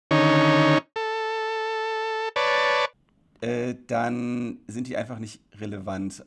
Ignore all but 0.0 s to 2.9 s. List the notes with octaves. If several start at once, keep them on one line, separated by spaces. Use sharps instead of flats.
D3 D#3 C#4 D#4 C#5
A4
B4 C#5 D5 A5